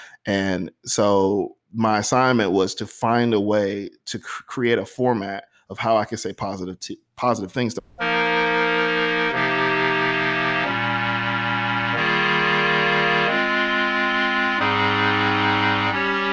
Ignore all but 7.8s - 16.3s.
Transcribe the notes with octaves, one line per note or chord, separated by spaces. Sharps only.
F3 A#3 D#4 A#4
C3 F3 A#3 D#4 G4
A#2 G3 C#4
D#3 G3 A#3 F4 G#4
G#3 C4 F4
G#2 G3 C4 D#4 G#4
G3 C#4 G4 C#5